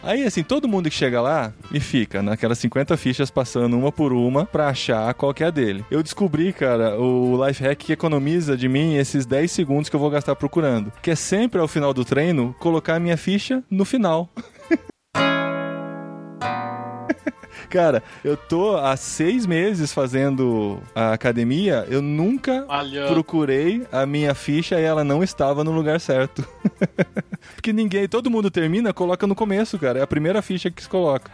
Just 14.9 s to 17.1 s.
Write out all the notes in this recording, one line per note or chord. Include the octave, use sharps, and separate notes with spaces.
E3 G#3 C#4 G#4
A#2 G3 B3